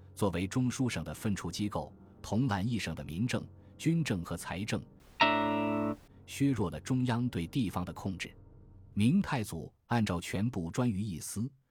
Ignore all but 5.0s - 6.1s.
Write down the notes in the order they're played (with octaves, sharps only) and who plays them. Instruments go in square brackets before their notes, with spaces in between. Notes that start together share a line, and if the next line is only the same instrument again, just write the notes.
[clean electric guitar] A2 D4 E5 A#5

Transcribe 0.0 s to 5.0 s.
作为中书省的分处机构，统揽一省的民政、军政和财政，